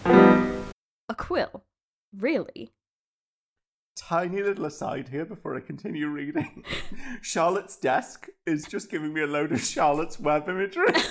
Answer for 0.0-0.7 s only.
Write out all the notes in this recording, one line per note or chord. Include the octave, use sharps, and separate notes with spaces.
F3 G3 B3 D#4